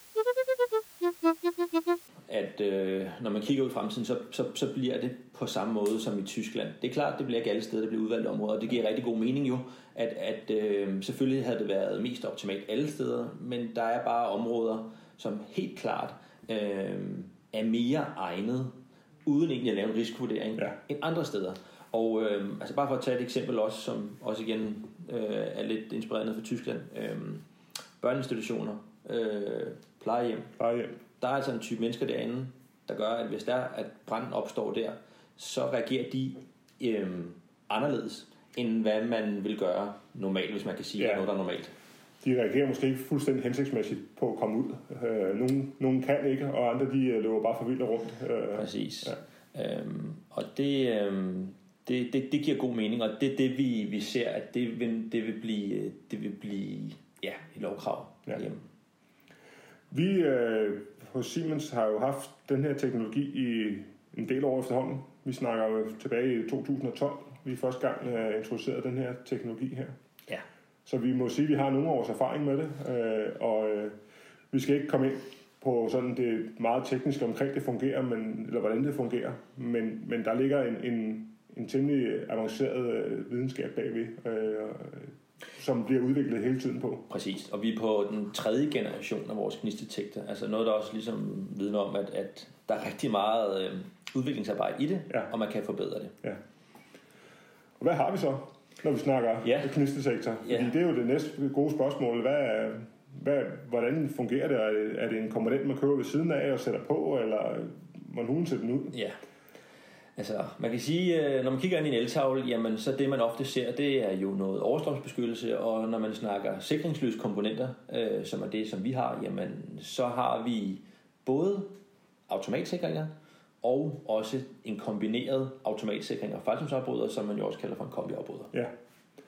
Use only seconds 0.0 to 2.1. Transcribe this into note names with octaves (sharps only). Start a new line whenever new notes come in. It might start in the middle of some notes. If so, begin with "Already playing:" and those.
A4
B4
C5
C5
B4
A4
F4
E4
F4
F4
E4
F4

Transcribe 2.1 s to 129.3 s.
at øh, når man kigger ud i fremtiden, så, så, så bliver det på samme måde som i Tyskland. Det er klart, det bliver ikke alle steder, det bliver udvalgte områder, og det giver rigtig god mening jo, at, at øh, selvfølgelig havde det været mest optimalt alle steder, men der er bare områder, som helt klart øh, er mere egnet, uden egentlig at lave en risikovurdering, ja. end andre steder. Og øh, altså bare for at tage et eksempel også, som også igen øh, er lidt inspireret fra Tyskland. Øh, børneinstitutioner, øh, plejehjem. plejehjem. Der er altså en type mennesker derinde, der gør, at hvis der at branden opstår der, så reagerer de øh, anderledes, end hvad man vil gøre normalt, hvis man kan sige, ja. at noget der er normalt. De reagerer måske ikke fuldstændig hensigtsmæssigt på at komme ud. Øh, nogle, nogle kan ikke, og andre de øh, løber bare for vildt rundt. Øh, Præcis. Ja. Øhm, og det, øh, det, det, det giver god mening, og det er det, vi, vi ser, at det vil, det vil blive, det vil blive ja, et lovkrav ja. hjemme. Vi øh, hos Siemens har jo haft den her teknologi i en del år efterhånden. Vi snakker jo tilbage i 2012, vi første gang øh, introducerede den her teknologi her. Ja. Så vi må sige, at vi har nogle års erfaring med det, øh, og øh, vi skal ikke komme ind på sådan det meget tekniske omkring det fungerer, men, eller hvordan det fungerer, men, men der ligger en, en, en temmelig avanceret øh, videnskab bagved, øh, som bliver udviklet hele tiden på. Præcis, og vi er på den tredje generation af vores gnistdetektor. Altså noget, der også ligesom vidner om, at, at der er rigtig meget øh, udviklingsarbejde i det, ja. og man kan forbedre det. Ja. Og hvad har vi så, når vi snakker ja. gnistdetektor? Fordi ja. det er jo det næste gode spørgsmål. Hvad, hvad, hvordan fungerer det? Er, det? er en komponent, man køber ved siden af og sætter på, eller hvordan ser den ud? Ja. Altså, man kan sige, øh, når man kigger ind i en eltavle, jamen, så det man ofte ser, det er jo noget overstrømsbeskyttelse, og når man snakker sikringsløse komponenter, øh, som er det, som vi har, jamen, så har vi både automatsikringer, og også en kombineret automatsikring og fejlsomsafbryder, som man jo også kalder for en kombiafbryder. Ja.